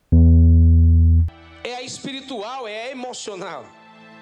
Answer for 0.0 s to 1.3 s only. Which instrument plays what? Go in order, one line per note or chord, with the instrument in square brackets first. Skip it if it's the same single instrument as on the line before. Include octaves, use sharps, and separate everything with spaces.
[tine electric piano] E2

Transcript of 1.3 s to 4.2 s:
é a espiritual, é a emocional.